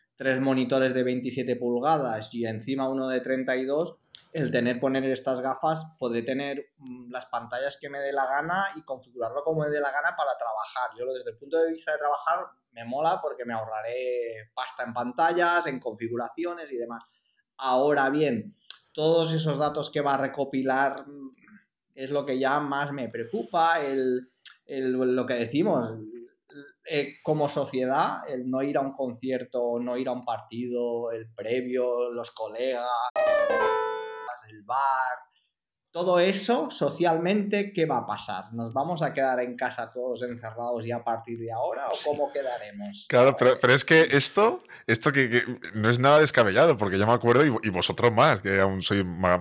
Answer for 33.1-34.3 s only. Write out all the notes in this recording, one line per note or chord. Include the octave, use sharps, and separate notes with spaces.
D#5
D5
C#5
C5
A4 B4